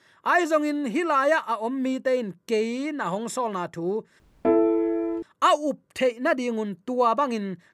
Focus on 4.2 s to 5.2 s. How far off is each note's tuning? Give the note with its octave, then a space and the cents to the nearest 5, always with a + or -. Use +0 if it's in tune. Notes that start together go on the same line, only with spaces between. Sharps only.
E4 +25 A4 +0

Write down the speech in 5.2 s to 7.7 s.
a up the na dingun tua bangin